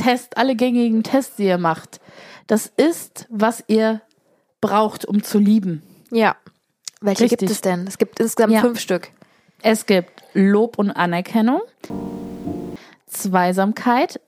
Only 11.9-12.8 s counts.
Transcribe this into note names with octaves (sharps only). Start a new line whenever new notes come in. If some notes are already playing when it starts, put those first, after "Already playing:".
Already playing: F#2 D3 G3 A#3
F#2 D3 F3 A#3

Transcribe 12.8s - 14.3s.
Zweisamkeit,